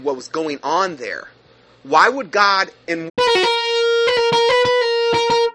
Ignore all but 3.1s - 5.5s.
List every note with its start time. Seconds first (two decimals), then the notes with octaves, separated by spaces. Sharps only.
3.18 B4
3.27 A#4
3.35 F#4
3.43 A#4
4.07 B4
4.17 A#4
4.33 A#4
4.49 B4
4.65 B4
4.82 A#4
5.14 A#4
5.30 A#4